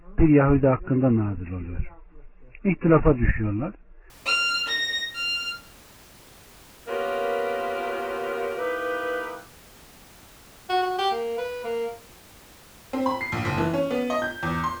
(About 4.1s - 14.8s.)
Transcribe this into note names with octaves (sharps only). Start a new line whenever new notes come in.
F6
A#6
F6
A#3 B3 C#4 F4 G4 A#4
A#3 D#4 E4 G4 B4
F#4
F#4
G4
A#3
B4
A#3
C4
B5
C7
A#1
F#1
E3
C#4
B3
D#5
G6
E2
C6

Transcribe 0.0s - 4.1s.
bir Yahudi hakkında nazil oluyor. İhtilafa düşüyorlar